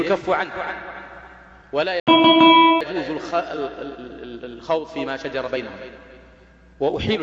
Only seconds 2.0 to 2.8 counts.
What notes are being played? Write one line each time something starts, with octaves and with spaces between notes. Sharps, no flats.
E4
E4
E4